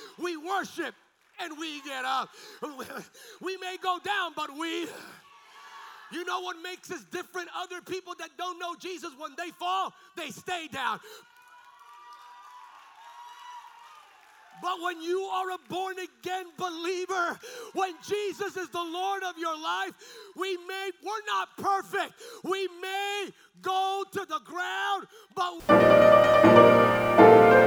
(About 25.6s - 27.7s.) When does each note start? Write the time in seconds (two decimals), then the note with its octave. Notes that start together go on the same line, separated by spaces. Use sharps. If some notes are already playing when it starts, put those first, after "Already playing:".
25.69 C2 A#2 F3 A#3 D5
25.80 D#5
25.90 D5
26.02 D#5
26.12 D5
26.24 D#5
26.34 D5
26.43 C2 A#2 F3 A#3 D#5
26.55 A#4 D5
27.18 C2 A#2 F3 A#3 F4 A4
27.51 C5